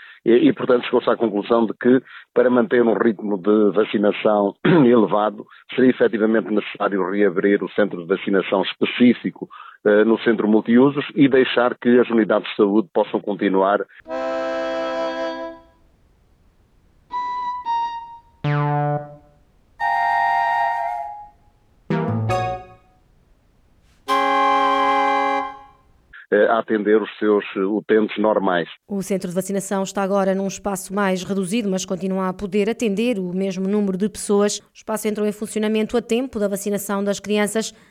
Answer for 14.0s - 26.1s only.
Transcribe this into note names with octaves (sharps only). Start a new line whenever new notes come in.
C4 E4
B5
A#5
D3
F5 G5 G#5 A#5
E3 G3 A#3
A2
A#1 F#4 C#5 D#6
C#4 G#4 G5 C6